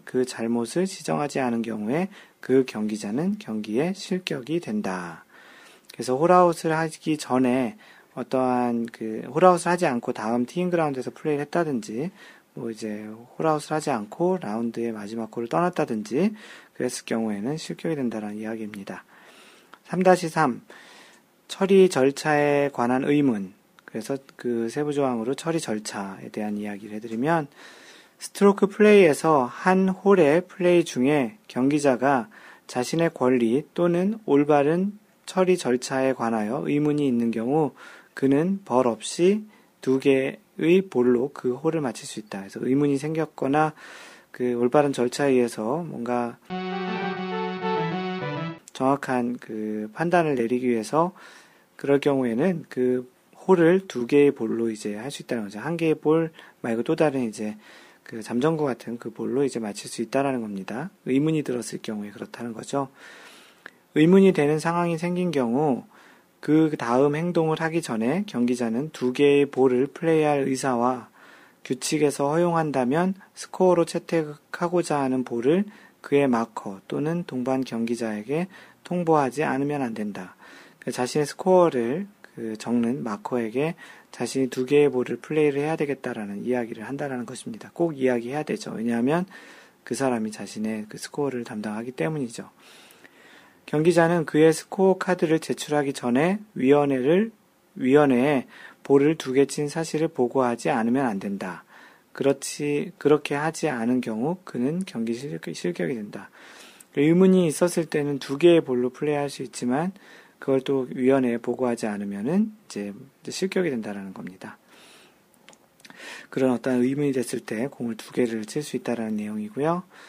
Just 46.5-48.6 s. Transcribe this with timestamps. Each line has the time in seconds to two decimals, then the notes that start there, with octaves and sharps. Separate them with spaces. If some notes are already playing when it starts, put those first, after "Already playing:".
Already playing: F#3
46.71 G4
46.87 A3
46.95 G3
47.02 F#3 G4
47.17 F#3
47.31 A4
47.62 F#3 A4
47.76 E3
47.91 F#3
48.21 D3 B4
48.37 E3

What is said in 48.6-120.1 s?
정확한 그 판단을 내리기 위해서 그럴 경우에는 그 홀을 두 개의 볼로 이제 할수 있다는 거죠. 한 개의 볼 말고 또 다른 이제 그 잠정구 같은 그 볼로 이제 맞힐 수 있다라는 겁니다. 의문이 들었을 경우에 그렇다는 거죠. 의문이 되는 상황이 생긴 경우 그 다음 행동을 하기 전에 경기자는 두 개의 볼을 플레이할 의사와 규칙에서 허용한다면 스코어로 채택하고자 하는 볼을 그의 마커 또는 동반 경기자에게 통보하지 않으면 안 된다. 그 자신의 스코어를 그 적는 마커에게 자신이 두 개의 볼을 플레이를 해야 되겠다라는 이야기를 한다라는 것입니다. 꼭 이야기해야 되죠. 왜냐하면 그 사람이 자신의 그 스코어를 담당하기 때문이죠. 경기자는 그의 스코어 카드를 제출하기 전에 위원회를 위원회에 볼을 두개친 사실을 보고하지 않으면 안 된다. 그렇지 그렇게 하지 않은 경우 그는 경기 실격이 된다. 의문이 있었을 때는 두 개의 볼로 플레이할 수 있지만 그걸 또 위원회에 보고하지 않으면은 이제 실격이 된다라는 겁니다. 그런 어떤 의문이 됐을 때 공을 두 개를 칠수 있다라는 내용이고요.